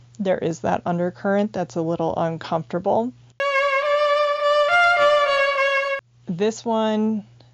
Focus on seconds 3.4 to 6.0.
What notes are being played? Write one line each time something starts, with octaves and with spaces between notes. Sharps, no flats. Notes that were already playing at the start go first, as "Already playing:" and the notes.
Already playing: C#5
D5
D5
F5
D5
C#5
C#5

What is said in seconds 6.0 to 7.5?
This one